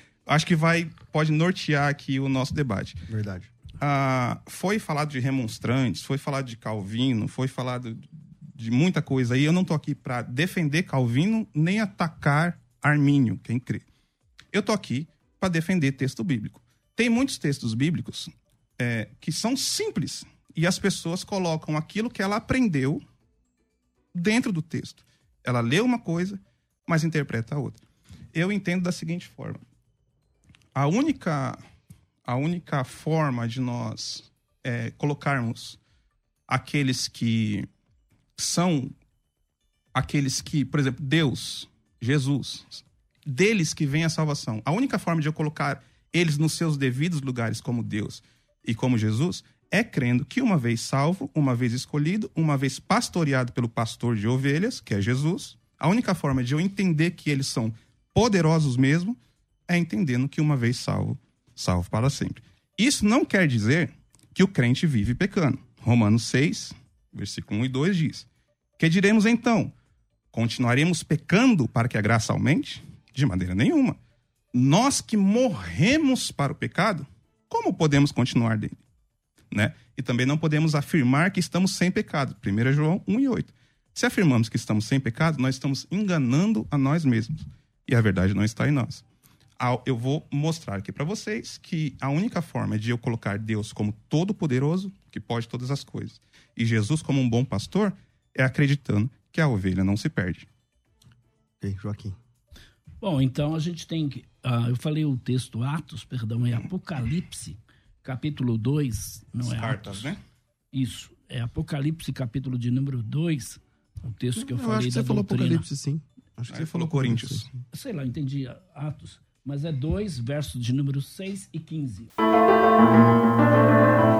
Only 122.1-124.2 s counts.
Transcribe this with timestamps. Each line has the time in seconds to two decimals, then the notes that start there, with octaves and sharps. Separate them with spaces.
122.18 A3 E4
122.33 A3 F4
122.48 A3 G4
122.63 A3 F4
122.78 A#2 E4
122.94 A#2
123.08 A#2
123.24 A#2
123.38 A#2 D4
123.53 A3 C4
123.68 A3 D4
123.79 C4
123.83 A3
123.89 D4
123.98 A2 E4